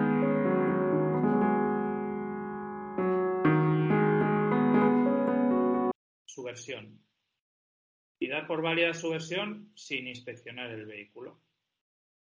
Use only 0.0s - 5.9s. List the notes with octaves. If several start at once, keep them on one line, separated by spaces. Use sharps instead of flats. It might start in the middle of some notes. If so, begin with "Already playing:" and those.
Already playing: D#3 G#3 B3
C#4
F#3
F#3
D#3
B3
G#3
F#3
G#3
F#3
D#3
G#3
G#3
B3
G#3
B3
C#4
B3
F#4
F#4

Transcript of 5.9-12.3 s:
su versión. Y dar por válida su versión sin inspeccionar el vehículo.